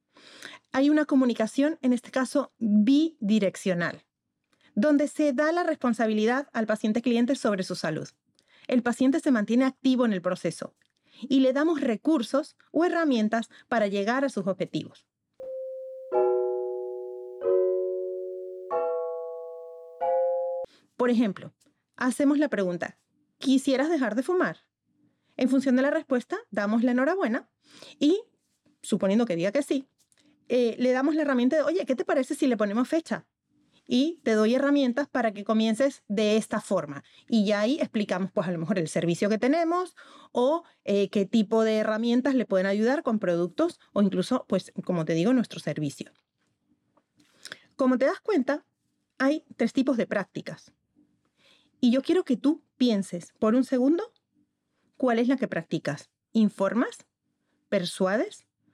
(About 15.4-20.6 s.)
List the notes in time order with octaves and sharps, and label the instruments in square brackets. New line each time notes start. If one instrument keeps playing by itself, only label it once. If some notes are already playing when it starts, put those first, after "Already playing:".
Already playing: [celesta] C5
F#4 B4 D#5 G#5
F#4 A#4 C#5
B4 E5 G#5 C#6
C5 F5 G#5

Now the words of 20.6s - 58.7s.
Por ejemplo, hacemos la pregunta, ¿quisieras dejar de fumar? En función de la respuesta, damos la enhorabuena y, suponiendo que diga que sí, eh, le damos la herramienta de, oye, ¿qué te parece si le ponemos fecha? Y te doy herramientas para que comiences de esta forma. Y ya ahí explicamos, pues a lo mejor el servicio que tenemos o eh, qué tipo de herramientas le pueden ayudar con productos o incluso, pues como te digo, nuestro servicio. Como te das cuenta, hay tres tipos de prácticas. Y yo quiero que tú pienses por un segundo cuál es la que practicas. ¿Informas? ¿Persuades?